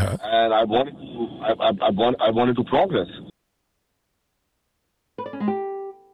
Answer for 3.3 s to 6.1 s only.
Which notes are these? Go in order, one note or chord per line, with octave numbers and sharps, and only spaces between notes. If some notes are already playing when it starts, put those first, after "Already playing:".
B4
D5
C#4
G#3
G4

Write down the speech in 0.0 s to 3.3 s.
and I wanted to. I, I, I, want, I wanted to progress.